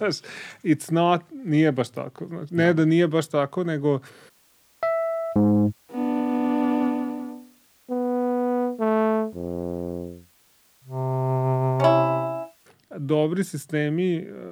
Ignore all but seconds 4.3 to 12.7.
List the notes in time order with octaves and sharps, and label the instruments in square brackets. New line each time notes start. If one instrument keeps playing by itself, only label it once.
[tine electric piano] E5
G#2
[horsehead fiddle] B3 D4
[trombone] B3
A3
F2
[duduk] C3
[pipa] C#4 E4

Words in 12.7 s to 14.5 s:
dobri sistemi e,